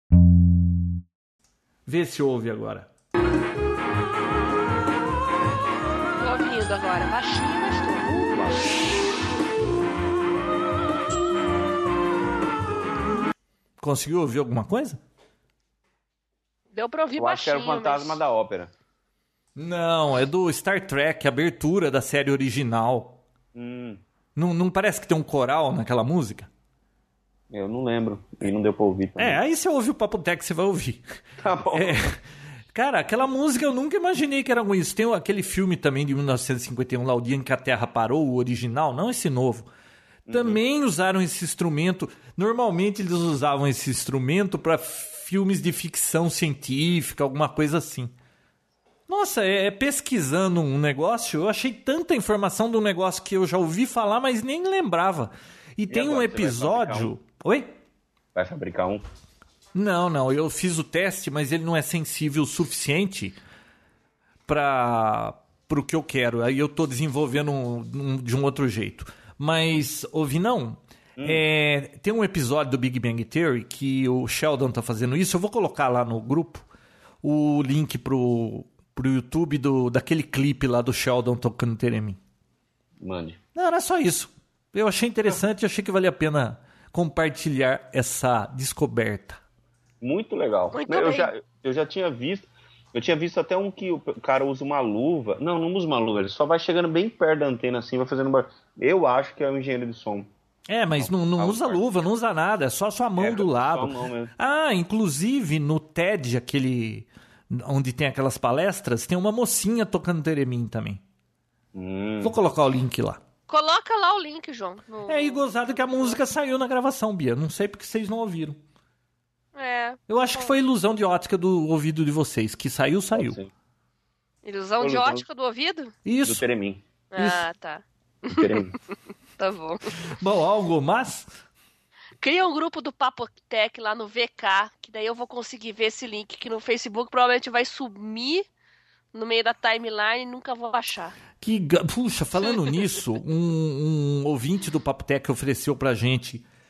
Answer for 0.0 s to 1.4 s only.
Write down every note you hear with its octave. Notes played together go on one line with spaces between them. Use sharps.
F2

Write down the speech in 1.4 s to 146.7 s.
Vê se ouve agora. Tô ouvindo agora. Baixinho, mas tô. Conseguiu ouvir alguma coisa? Deu pra ouvir eu baixinho. Acho que era o fantasma mas... da ópera. Não, é do Star Trek, abertura da série original. Hum. Não, não parece que tem um coral naquela música? Eu não lembro. E não deu pra ouvir. Também. É, aí você ouve o Papo Tech, você vai ouvir. Tá bom. É, cara, aquela música eu nunca imaginei que era com isso. Tem aquele filme também de 1951, lá, O Dia em que a Terra Parou, o original, não esse novo. Uhum. Também usaram esse instrumento. Normalmente eles usavam esse instrumento para filmes de ficção científica, alguma coisa assim. Nossa, é, é, pesquisando um negócio, eu achei tanta informação de um negócio que eu já ouvi falar, mas nem lembrava. E, e tem um episódio. Um? Oi? Vai fabricar um? Não, não, eu fiz o teste, mas ele não é sensível o suficiente para o que eu quero. Aí eu estou desenvolvendo um, um, de um outro jeito. Mas, ouvi não. Hum. É, tem um episódio do Big Bang Theory que o Sheldon tá fazendo isso. Eu vou colocar lá no grupo o link pro, pro YouTube do, daquele clipe lá do Sheldon tocando Teremin. Mande. Não, era só isso. Eu achei interessante e achei que valia a pena compartilhar essa descoberta. Muito legal. Muito eu, já, eu já tinha visto. Eu tinha visto até um que o cara usa uma luva. Não, não usa uma luva, ele só vai chegando bem perto da antena assim, vai fazendo barulho. Eu acho que é um engenheiro de som. É, mas não, não usa luva, não usa nada, é só a sua mão é, do lado. Mão ah, inclusive no TED, aquele onde tem aquelas palestras, tem uma mocinha tocando Teremin também. Hum. Vou colocar o link lá. Coloca lá o link, João. No... É, e gozado que a música saiu na gravação, Bia. Não sei porque vocês não ouviram. É. Eu acho que foi ilusão de ótica do ouvido de vocês. Que saiu, saiu. Ilusão de ótica do ouvido? Isso. Do Teremin. Ah, tá. Querendo. Tá bom. Bom, algo mais? Cria um grupo do Papotec lá no VK, que daí eu vou conseguir ver esse link que no Facebook provavelmente vai sumir no meio da timeline e nunca vou achar. Que, puxa, falando nisso, um, um ouvinte do Papotec ofereceu pra gente